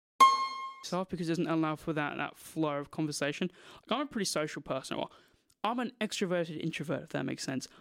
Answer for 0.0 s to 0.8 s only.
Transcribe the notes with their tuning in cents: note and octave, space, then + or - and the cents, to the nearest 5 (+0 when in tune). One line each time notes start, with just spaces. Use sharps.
C6 +35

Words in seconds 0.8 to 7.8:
yourself because it doesn't allow for that, that flow of conversation. Like, I'm a pretty social person. Well, I'm an extroverted introvert, if that makes sense.